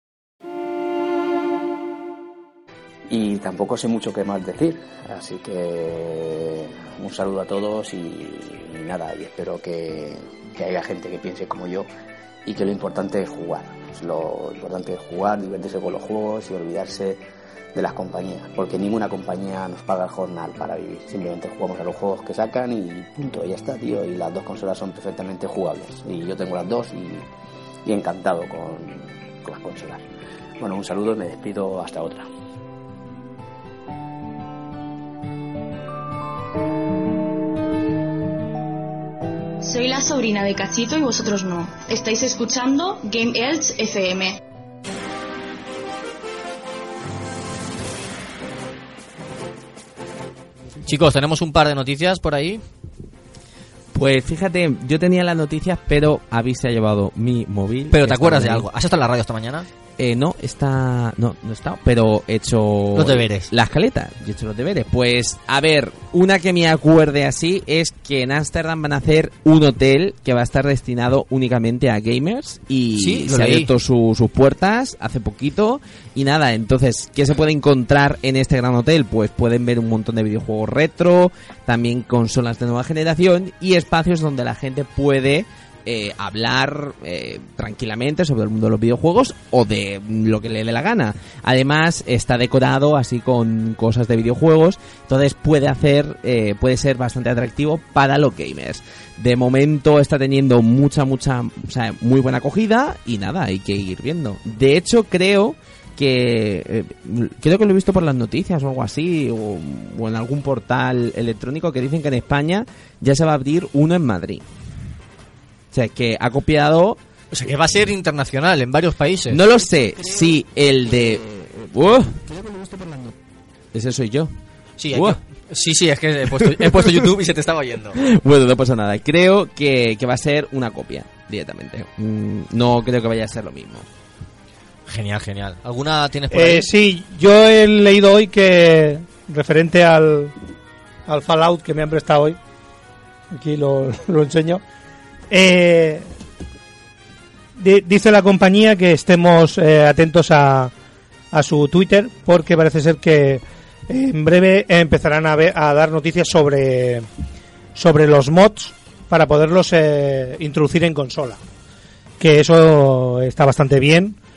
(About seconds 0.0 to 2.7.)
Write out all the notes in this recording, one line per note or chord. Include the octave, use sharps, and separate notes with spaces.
D4 F4